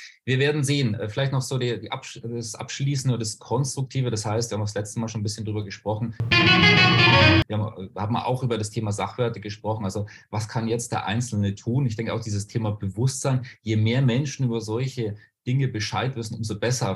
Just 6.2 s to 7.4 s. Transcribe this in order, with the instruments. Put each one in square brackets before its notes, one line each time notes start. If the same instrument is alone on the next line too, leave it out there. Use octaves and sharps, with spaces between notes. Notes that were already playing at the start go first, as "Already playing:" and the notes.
Already playing: [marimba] A#2
[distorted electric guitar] F4
F#4
G#4
[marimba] B2 [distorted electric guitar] F#4
[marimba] A#2
[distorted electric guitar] F4
[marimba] F#2
[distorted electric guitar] C#4
D#4